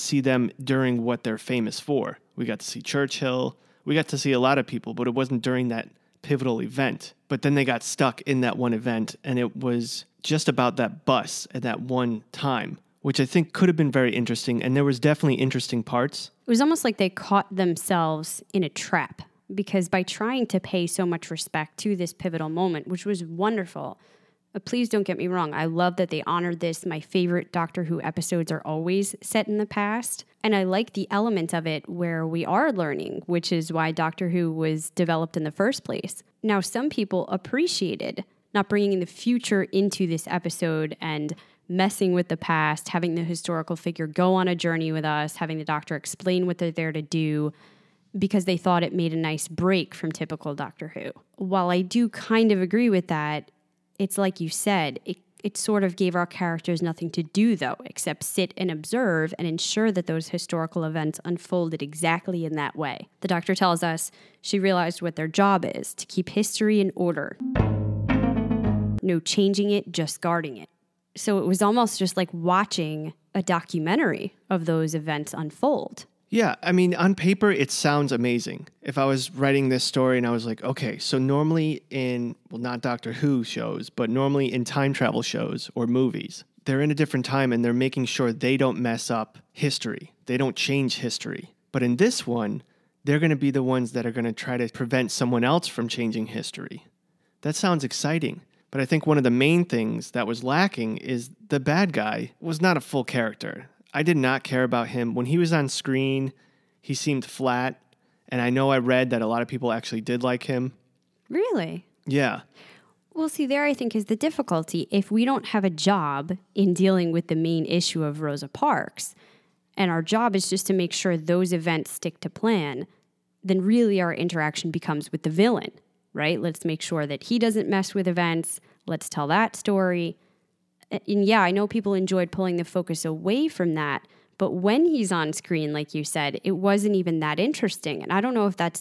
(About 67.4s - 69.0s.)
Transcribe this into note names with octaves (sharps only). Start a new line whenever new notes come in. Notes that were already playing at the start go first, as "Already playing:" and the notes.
Already playing: A#3 C4
A1 G#2
G#1 G#2 A#3 C4
A#3 C4
A3 B3
A3 B3
G#1 G#2 G#3 A#3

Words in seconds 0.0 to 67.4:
see them during what they're famous for. We got to see Churchill, we got to see a lot of people, but it wasn't during that pivotal event. But then they got stuck in that one event, and it was just about that bus at that one time, which I think could have been very interesting. And there was definitely interesting parts. It was almost like they caught themselves in a trap because by trying to pay so much respect to this pivotal moment, which was wonderful, but please don't get me wrong. I love that they honored this. My favorite Doctor Who episodes are always set in the past. And I like the element of it where we are learning, which is why Doctor Who was developed in the first place. Now, some people appreciated not bringing the future into this episode and messing with the past, having the historical figure go on a journey with us, having the Doctor explain what they're there to do because they thought it made a nice break from typical Doctor Who. While I do kind of agree with that, it's like you said, it, it sort of gave our characters nothing to do, though, except sit and observe and ensure that those historical events unfolded exactly in that way. The doctor tells us she realized what their job is to keep history in order,